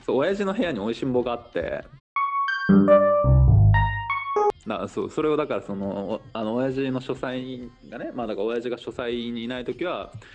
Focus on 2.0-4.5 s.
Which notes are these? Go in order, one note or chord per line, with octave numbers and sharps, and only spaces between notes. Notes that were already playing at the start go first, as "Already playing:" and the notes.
C#6
G6
G2
D5
C2
G#1
A#5
C#6
G#4